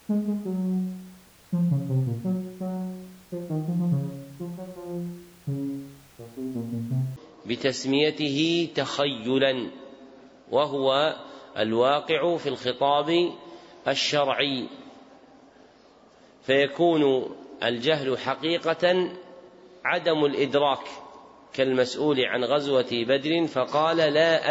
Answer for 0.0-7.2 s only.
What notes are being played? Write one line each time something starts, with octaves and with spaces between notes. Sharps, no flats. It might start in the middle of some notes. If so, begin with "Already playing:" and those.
G#3
G#3
F#3
F3
C#3
C3
A#2
F#3
F#3
F3
D#3
F3
F3
C#3
F3
F#3
F3
C#3
A#2
C3
A#2
A#2
C3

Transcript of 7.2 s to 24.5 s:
بتسميته تخيلا وهو الواقع في الخطاب الشرعي. فيكون الجهل حقيقة عدم الإدراك كالمسؤول عن غزوة بدر فقال لا